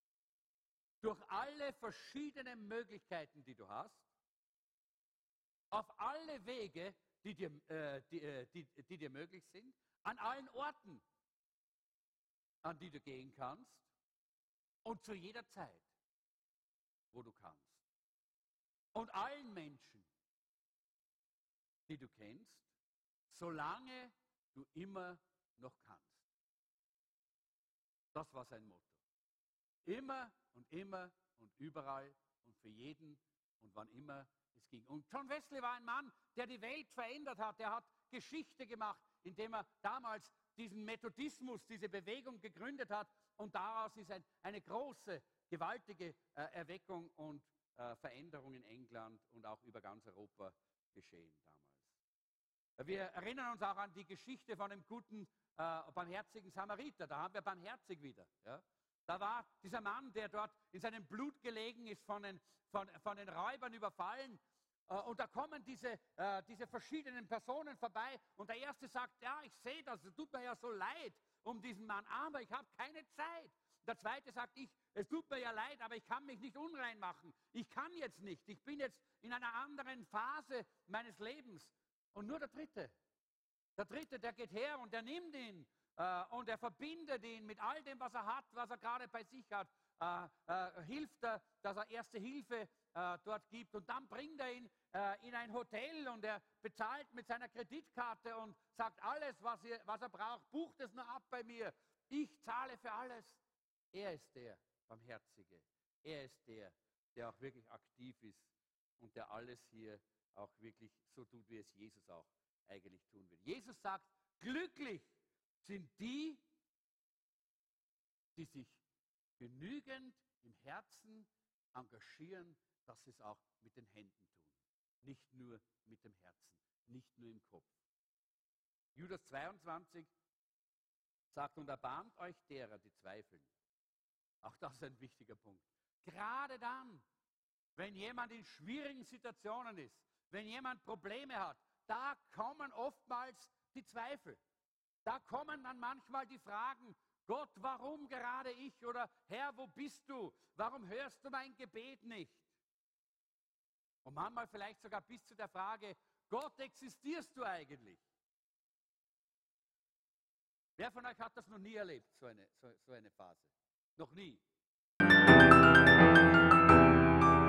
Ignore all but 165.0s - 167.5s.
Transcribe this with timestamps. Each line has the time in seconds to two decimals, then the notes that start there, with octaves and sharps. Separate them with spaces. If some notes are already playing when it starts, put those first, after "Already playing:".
Already playing: G2 F3 G6
165.10 A6
165.27 E2 C3 E3 A6
165.40 G6
165.51 E6
165.63 F6
165.75 G6
165.87 A6
165.98 F2 E3
166.15 G6
166.34 F6
166.51 E6
166.69 E2 C3 E3 E6
167.21 D6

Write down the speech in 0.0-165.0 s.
durch alle verschiedenen Möglichkeiten, die du hast, auf alle Wege, die dir, äh, die, äh, die, die dir möglich sind, an allen Orten, an die du gehen kannst und zu jeder Zeit, wo du kannst. Und allen Menschen, die du kennst, solange du immer noch kannst. Das war sein Motto. Immer und immer und überall und für jeden und wann immer es ging. Und John Wesley war ein Mann, der die Welt verändert hat. Er hat Geschichte gemacht, indem er damals diesen Methodismus, diese Bewegung gegründet hat. Und daraus ist ein, eine große, gewaltige äh, Erweckung und äh, Veränderung in England und auch über ganz Europa geschehen damals. Wir erinnern uns auch an die Geschichte von dem guten, äh, barmherzigen Samariter. Da haben wir barmherzig wieder. Ja? Da war dieser Mann, der dort in seinem Blut gelegen ist, von den, von, von den Räubern überfallen. Äh, und da kommen diese, äh, diese verschiedenen Personen vorbei. Und der erste sagt, ja, ich sehe das, es tut mir ja so leid um diesen Mann, aber ich habe keine Zeit. Der zweite sagt, ich, es tut mir ja leid, aber ich kann mich nicht unrein machen. Ich kann jetzt nicht. Ich bin jetzt in einer anderen Phase meines Lebens. Und nur der dritte, der dritte, der geht her und der nimmt ihn äh, und er verbindet ihn mit all dem, was er hat, was er gerade bei sich hat. Hilft er, dass er erste Hilfe dort gibt. Und dann bringt er ihn äh, in ein Hotel und er bezahlt mit seiner Kreditkarte und sagt, alles, was, ihr, was er braucht, bucht es nur ab bei mir. Ich zahle für alles. Er ist der Barmherzige. Er ist der, der auch wirklich aktiv ist und der alles hier auch wirklich so tut, wie es Jesus auch eigentlich tun will. Jesus sagt, glücklich sind die, die sich genügend im Herzen engagieren, dass sie es auch mit den Händen tun. Nicht nur mit dem Herzen, nicht nur im Kopf. Judas 22 sagt, und erbarmt euch derer, die zweifeln. Auch das ist ein wichtiger Punkt. Gerade dann, wenn jemand in schwierigen Situationen ist, wenn jemand Probleme hat, da kommen oftmals die Zweifel. Da kommen dann manchmal die Fragen, Gott, warum gerade ich? Oder Herr, wo bist du? Warum hörst du mein Gebet nicht? Und manchmal vielleicht sogar bis zu der Frage, Gott, existierst du eigentlich? Wer von euch hat das noch nie erlebt, so eine, so, so eine Phase? Noch nie.